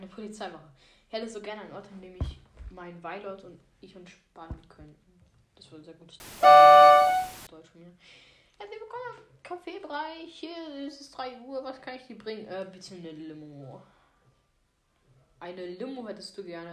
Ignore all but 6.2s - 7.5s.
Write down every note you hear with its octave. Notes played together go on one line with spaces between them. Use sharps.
D5 F#5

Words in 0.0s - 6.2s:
eine Polizeiwache. Ich hätte so gerne einen Ort, an dem ich mein Weilort und ich entspannen könnten. Das war sehr gutes